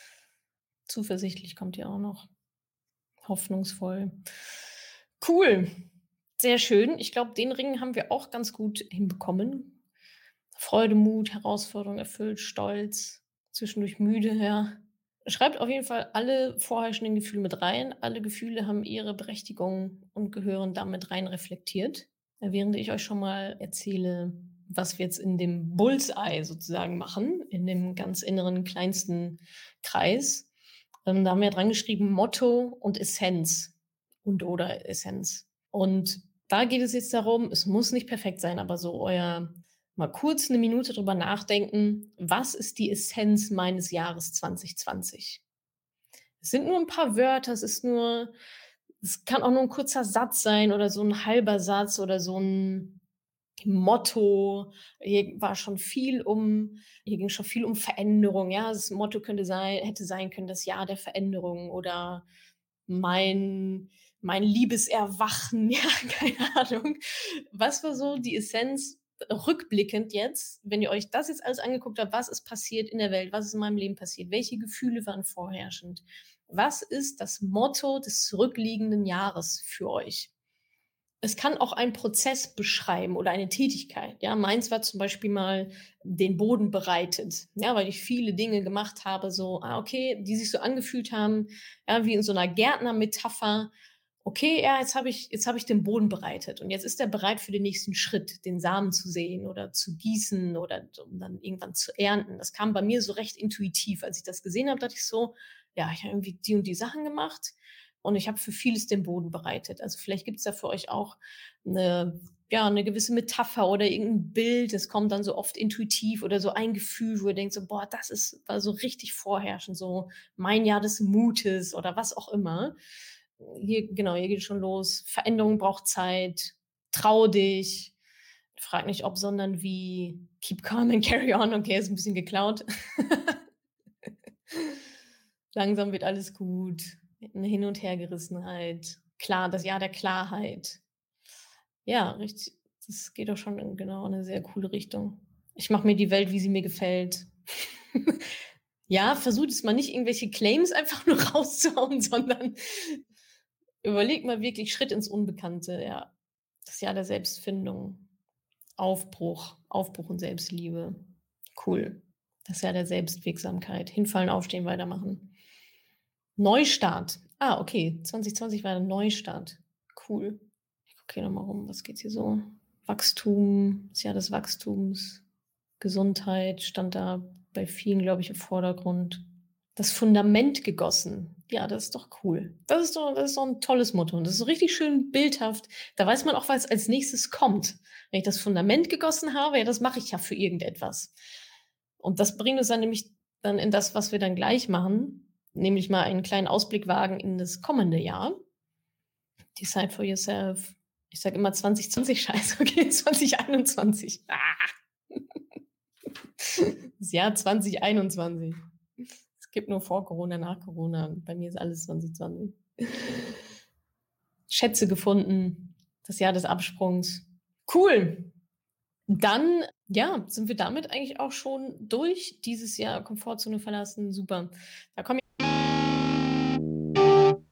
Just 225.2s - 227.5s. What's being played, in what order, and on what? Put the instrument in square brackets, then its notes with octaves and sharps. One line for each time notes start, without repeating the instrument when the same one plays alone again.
[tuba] D#2 [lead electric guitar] C4 G#5
[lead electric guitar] D3 [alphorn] G4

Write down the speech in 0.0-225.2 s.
Zuversichtlich kommt ihr auch noch. Hoffnungsvoll. Cool. Sehr schön. Ich glaube, den Ring haben wir auch ganz gut hinbekommen. Freude, Mut, Herausforderung erfüllt, Stolz, zwischendurch müde, ja. Schreibt auf jeden Fall alle vorherrschenden Gefühle mit rein. Alle Gefühle haben ihre Berechtigung und gehören damit rein reflektiert. Während ich euch schon mal erzähle, was wir jetzt in dem Bullseye sozusagen machen, in dem ganz inneren, kleinsten Kreis. Ähm, da haben wir dran geschrieben Motto und Essenz und oder Essenz. Und da geht es jetzt darum, es muss nicht perfekt sein, aber so euer mal kurz eine Minute drüber nachdenken, was ist die Essenz meines Jahres 2020? Es sind nur ein paar Wörter, es ist nur, es kann auch nur ein kurzer Satz sein oder so ein halber Satz oder so ein Motto. Hier war schon viel um, hier ging schon viel um Veränderung. Ja, das Motto könnte sein, hätte sein können, das Jahr der Veränderung oder mein, mein Liebeserwachen. Ja, keine Ahnung. Was war so die Essenz rückblickend jetzt, wenn ihr euch das jetzt alles angeguckt habt, was ist passiert in der Welt, was ist in meinem Leben passiert, welche Gefühle waren vorherrschend, was ist das Motto des zurückliegenden Jahres für euch? Es kann auch ein Prozess beschreiben oder eine Tätigkeit. Ja, meins war zum Beispiel mal den Boden bereitet. Ja, weil ich viele Dinge gemacht habe, so, ah, okay, die sich so angefühlt haben, ja, wie in so einer Gärtnermetapher okay, ja, jetzt habe ich, jetzt habe ich den Boden bereitet und jetzt ist er bereit für den nächsten Schritt, den Samen zu sehen oder zu gießen oder um dann irgendwann zu ernten. Das kam bei mir so recht intuitiv. Als ich das gesehen habe, dachte ich so, ja, ich habe irgendwie die und die Sachen gemacht und ich habe für vieles den Boden bereitet. Also vielleicht gibt es da für euch auch eine, ja, eine gewisse Metapher oder irgendein Bild, das kommt dann so oft intuitiv oder so ein Gefühl, wo ihr denkt so, boah, das ist war so richtig vorherrschend, so mein Jahr des Mutes oder was auch immer hier, genau, hier geht schon los. Veränderung braucht Zeit. Trau dich. Frag nicht ob, sondern wie. Keep calm and carry on. Okay, ist ein bisschen geklaut. Langsam wird alles gut. Eine Hin- und Hergerissenheit. Klar, das Jahr der Klarheit. Ja, richtig. Das geht doch schon in genau eine sehr coole Richtung. Ich mache mir die Welt, wie sie mir gefällt. ja, versucht es mal nicht irgendwelche Claims einfach nur rauszuhauen, sondern überleg mal wirklich Schritt ins Unbekannte, ja. Das Jahr der Selbstfindung. Aufbruch, Aufbruch und Selbstliebe. Cool. Das Jahr der Selbstwirksamkeit. Hinfallen, aufstehen, weitermachen. Neustart. Ah, okay. 2020 war der Neustart. Cool. Ich gucke hier nochmal rum. Was geht's hier so? Wachstum, das Jahr des Wachstums. Gesundheit stand da bei vielen, glaube ich, im Vordergrund. Das Fundament gegossen ja, das ist doch cool. Das ist doch, das ist doch ein tolles Motto. Und das ist so richtig schön bildhaft. Da weiß man auch, was als nächstes kommt. Wenn ich das Fundament gegossen habe, ja, das mache ich ja für irgendetwas. Und das bringt uns dann nämlich dann in das, was wir dann gleich machen, nämlich mal einen kleinen Ausblick wagen in das kommende Jahr. Decide for yourself. Ich sage immer 2020 Scheiße, okay, 2021. Ah. Das Jahr 2021 gibt nur vor Corona, nach Corona. Bei mir ist alles 2020. Schätze gefunden. Das Jahr des Absprungs. Cool. Dann, ja, sind wir damit eigentlich auch schon durch dieses Jahr Komfortzone verlassen. Super. Da kommen